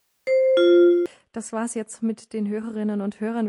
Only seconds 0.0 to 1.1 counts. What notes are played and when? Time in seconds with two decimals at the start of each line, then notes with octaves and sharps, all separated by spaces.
0.27 C5
0.57 F4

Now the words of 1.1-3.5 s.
Das war's jetzt mit den Hörerinnen und Hörern.